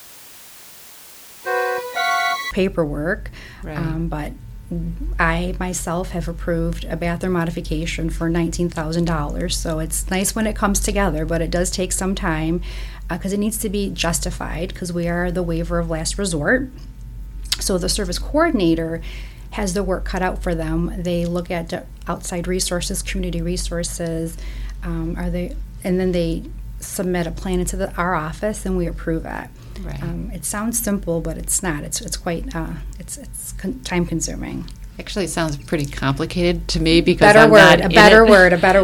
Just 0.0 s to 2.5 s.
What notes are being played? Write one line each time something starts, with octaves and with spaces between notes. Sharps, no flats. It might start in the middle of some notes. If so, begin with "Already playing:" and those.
F#4 B4 C5
F5 F#5 C#6 B6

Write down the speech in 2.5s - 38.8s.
paperwork, Right. um, but I myself have approved a bathroom modification for nineteen thousand dollars. So it's nice when it comes together, but it does take some time because it needs to be justified because we are the waiver of last resort. So the service coordinator has the work cut out for them. They look at outside resources, community resources, um, are they, and then they submit a plan into the, our office, and we approve it. Right. Um, it sounds simple, but it's not. It's it's quite uh, it's it's con- time consuming. Actually, it sounds pretty complicated to me because Better I'm word, a better it. word, a better